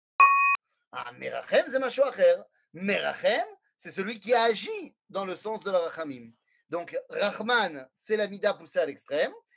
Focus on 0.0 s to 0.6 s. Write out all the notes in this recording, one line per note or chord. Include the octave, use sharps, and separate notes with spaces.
C#6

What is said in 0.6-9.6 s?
Ah, Merachem, c'est Machoacher. Merachem, c'est celui qui agit dans le sens de la Rachamim. Donc, Rahman, c'est la Mida poussée à l'extrême.